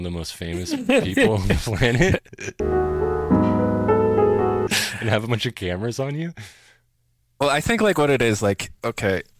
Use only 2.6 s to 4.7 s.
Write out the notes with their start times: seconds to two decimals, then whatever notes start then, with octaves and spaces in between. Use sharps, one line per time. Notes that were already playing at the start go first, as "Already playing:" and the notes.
Already playing: D#2 D#3 G#3 F#4 G#4
2.72 F#4
3.01 A4
3.30 G#2 F#3 B3 B4
3.59 B4
3.88 A4
4.18 G#4
4.39 F#4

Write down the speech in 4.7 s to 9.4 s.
and have a bunch of cameras on you. Well, I think like what it is, like, okay,